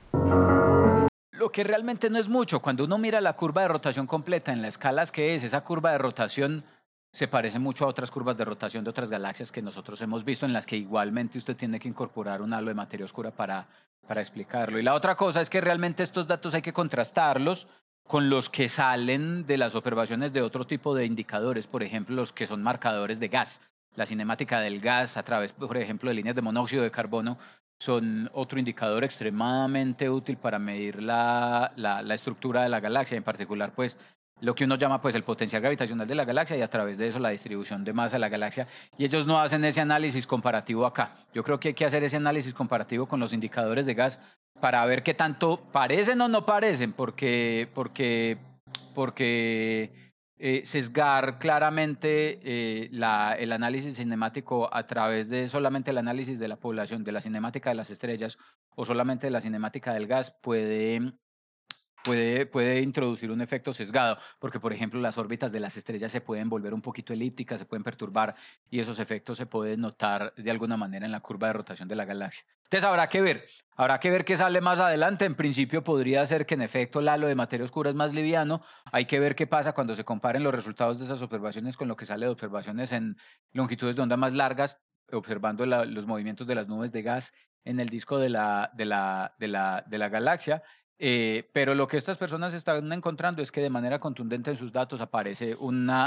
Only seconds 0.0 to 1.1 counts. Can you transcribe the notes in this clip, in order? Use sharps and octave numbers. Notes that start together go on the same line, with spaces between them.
F#1
F#2
F#2
C#3
A3